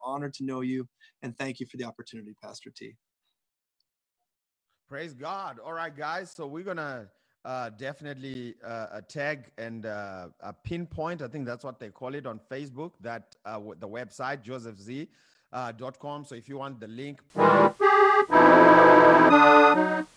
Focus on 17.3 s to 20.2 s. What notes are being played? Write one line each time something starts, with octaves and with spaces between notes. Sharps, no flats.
A#2 D#3 E3 G3 G#3
G4 G#4
F2 B2 E3 F3 D#4 E4
D3 D4 D#6
F#3 D#4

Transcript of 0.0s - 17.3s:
honored to know you, and thank you for the opportunity, Pastor T. Praise God. All right, guys. So we're gonna uh, definitely uh, tag and uh, a pinpoint. I think that's what they call it on Facebook. That uh, the website Joseph Z uh. So if you want the link,